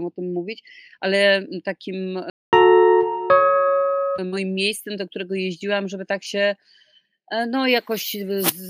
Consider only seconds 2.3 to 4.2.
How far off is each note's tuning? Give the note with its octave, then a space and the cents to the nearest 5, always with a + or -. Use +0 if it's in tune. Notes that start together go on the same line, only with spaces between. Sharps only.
F#4 -30 A4 +0 A#5 +0
C#5 +0 D#6 +35